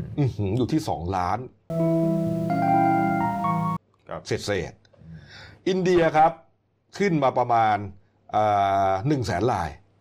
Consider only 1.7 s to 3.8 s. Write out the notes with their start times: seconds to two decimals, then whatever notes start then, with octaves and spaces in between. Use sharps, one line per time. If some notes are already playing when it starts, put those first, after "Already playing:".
Already playing: E3 E5
1.80 E4
2.03 G3
2.26 A#2
2.50 C#4 F5
2.62 G5
2.68 F5
2.73 E4
2.85 F5
2.97 G3
3.03 F5
3.20 A2 A#5
3.44 E3 C#6